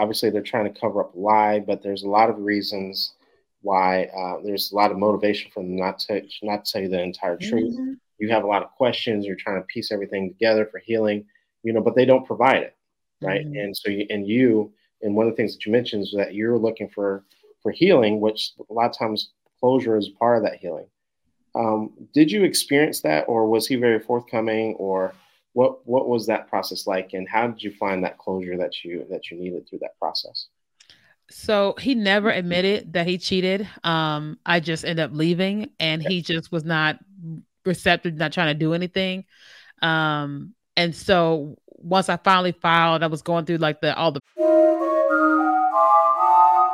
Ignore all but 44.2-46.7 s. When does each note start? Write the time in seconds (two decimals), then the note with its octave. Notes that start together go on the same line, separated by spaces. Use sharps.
44.38 E4 F4 D#5
44.80 C#5 D#5 C#6
45.09 D#4 D#6 F6
45.38 F#5 G5
45.72 E5 G#5 C6 D6
46.16 F4 F#5 A5 D#6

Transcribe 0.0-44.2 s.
Obviously, they're trying to cover up a lie, but there's a lot of reasons why uh, there's a lot of motivation for them not to not to tell you the entire truth. Mm-hmm. You have a lot of questions. You're trying to piece everything together for healing, you know, but they don't provide it right? Mm-hmm. And so, you, and you, and one of the things that you mentioned is that you're looking for for healing, which a lot of times closure is part of that healing. Um, did you experience that, or was he very forthcoming, or what what was that process like, and how did you find that closure that you that you needed through that process? So he never admitted that he cheated. Um, I just ended up leaving, and he just was not receptive, not trying to do anything. Um, and so once I finally filed, I was going through like the all the